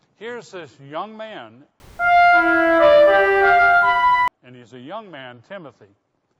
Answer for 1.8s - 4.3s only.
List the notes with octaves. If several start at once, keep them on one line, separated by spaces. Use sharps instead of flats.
F5
E4
D5
G4
F5
B5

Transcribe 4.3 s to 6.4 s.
and he's a young man, Timothy,